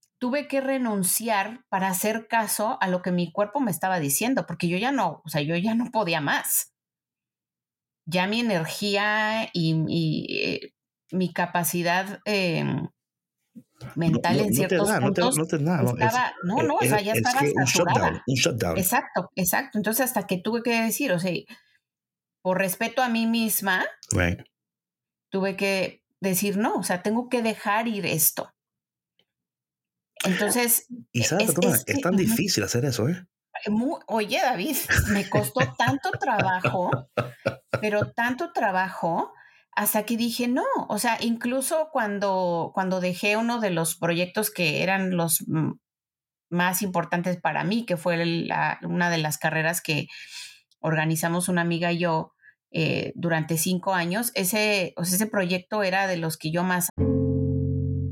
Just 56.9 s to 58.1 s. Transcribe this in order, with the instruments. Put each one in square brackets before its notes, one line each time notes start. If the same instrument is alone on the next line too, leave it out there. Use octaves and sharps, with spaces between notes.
[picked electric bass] F#1 C#3 A3 C4